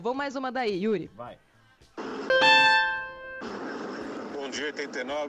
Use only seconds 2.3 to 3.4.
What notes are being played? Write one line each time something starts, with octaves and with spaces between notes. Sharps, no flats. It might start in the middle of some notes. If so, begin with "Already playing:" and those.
Already playing: C5
A5